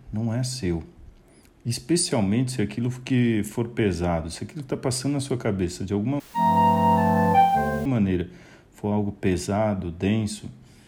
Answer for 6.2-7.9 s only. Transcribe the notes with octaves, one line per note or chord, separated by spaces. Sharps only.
G2 F3 A3 C4 A#5
A#5
A#5
A5
A5
G5
D#2 D3 A3 C5